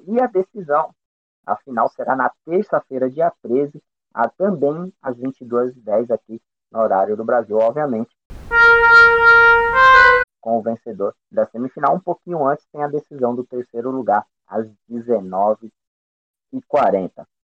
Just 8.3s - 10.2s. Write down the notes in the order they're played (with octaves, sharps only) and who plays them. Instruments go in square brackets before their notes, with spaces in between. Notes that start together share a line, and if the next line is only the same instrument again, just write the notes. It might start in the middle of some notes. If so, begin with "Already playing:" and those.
[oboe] A#4
A#4
A#4
C5
B4